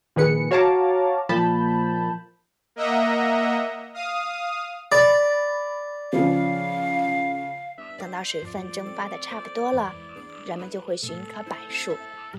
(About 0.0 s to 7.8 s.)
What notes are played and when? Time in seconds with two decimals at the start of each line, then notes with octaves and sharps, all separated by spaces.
0.16 A#1 D#3 G#4 B4 C#7
0.51 F#4 C#5 F5 A5 A#5 D6
1.29 A#2 F3 A5 B5 G6
2.76 A#3 D#5 E5 F#5 A#5
3.94 F5 D#6
4.92 D5 B5 A6
6.13 C#3 F3 F5